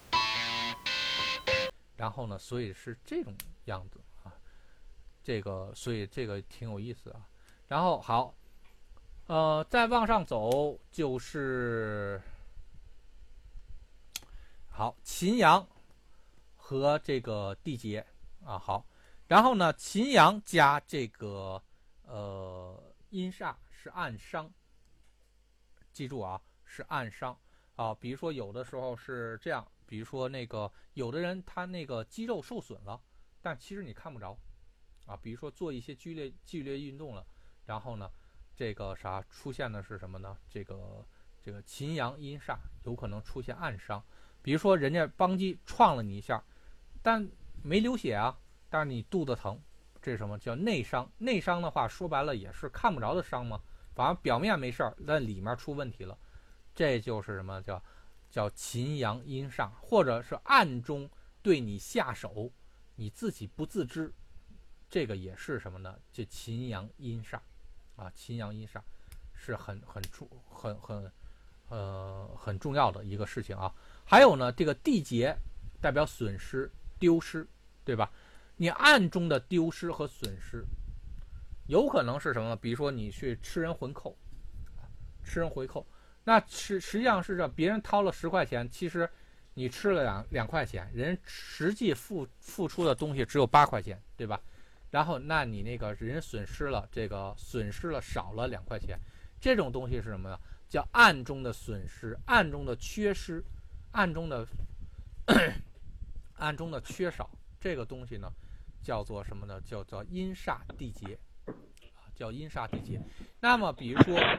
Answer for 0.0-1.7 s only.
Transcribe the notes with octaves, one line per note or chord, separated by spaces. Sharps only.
E4 A5 B5 C#6
A#2
D4 C5
C6
F#2 C5 E7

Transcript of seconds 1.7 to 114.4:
然后呢，所以是这种样子，这个所以这个挺有意思啊。然后好，呃，再往上走就是好秦阳和这个地劫啊，好。然后呢，秦阳加这个呃阴煞是暗伤，记住啊，是暗伤啊。比如说有的时候是这样，比如说那个有的人他那个肌肉受损了，但其实你看不着啊。比如说做一些剧烈剧烈运动了，然后呢，这个啥出现的是什么呢？这个这个秦阳阴煞有可能出现暗伤。比如说人家邦击撞了你一下，但没流血啊。但是你肚子疼，这是什么叫内伤？内伤的话，说白了也是看不着的伤吗？反正表面没事儿，但里面出问题了，这就是什么叫叫秦阳阴煞，或者是暗中对你下手，你自己不自知，这个也是什么呢？这秦阳阴煞啊，秦阳阴煞是很很重很很呃很重要的一个事情啊。还有呢，这个地劫代表损失丢失，对吧？你暗中的丢失和损失，有可能是什么？比如说你去吃人回扣，吃人回扣，那实实际上是这别人掏了十块钱，其实你吃了两两块钱，人实际付付出的东西只有八块钱，对吧？然后那你那个人损失了这个损失了少了两块钱，这种东西是什么呢？叫暗中的损失，暗中的缺失，暗中的暗中的缺少，这个东西呢？叫做什么呢？叫做阴煞地劫，啊，叫阴煞地劫。那么，比如说